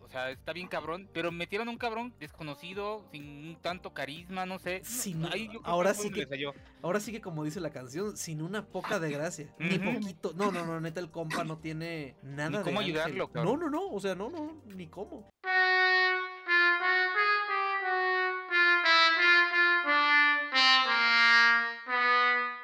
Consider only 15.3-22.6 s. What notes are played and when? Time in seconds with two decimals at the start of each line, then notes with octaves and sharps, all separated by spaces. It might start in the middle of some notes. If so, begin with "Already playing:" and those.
15.46 F#4
16.48 F4
16.81 F#4
17.15 G#4
17.49 G4
17.82 F#4
18.51 F4
18.84 E4
19.18 F4
19.52 F4
19.86 D4
20.53 C4
20.87 A#3
21.88 B3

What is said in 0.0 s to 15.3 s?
O sea, está bien cabrón. Pero metieron a un cabrón desconocido, sin un tanto carisma, no sé. Sin- Ahí yo ahora sí que-. Ahora sí que como dice la canción, sin una poca de gracia. Ni poquito. No, no, no, neta el compa no tiene nada Ni de cómo ayudarlo, No, cabrón. no, no, o sea, no, no, ni cómo.